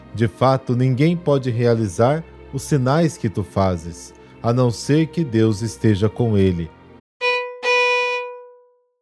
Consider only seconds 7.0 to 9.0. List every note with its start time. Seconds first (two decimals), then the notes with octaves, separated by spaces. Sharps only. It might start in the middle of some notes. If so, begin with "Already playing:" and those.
7.21 B4
7.63 B4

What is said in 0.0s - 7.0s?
de fato, ninguém pode realizar os sinais que tu fazes, a não ser que Deus esteja com ele.